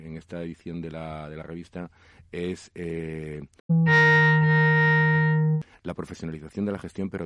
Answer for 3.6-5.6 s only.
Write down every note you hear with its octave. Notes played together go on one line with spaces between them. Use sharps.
E3
D#3 A#4
A#4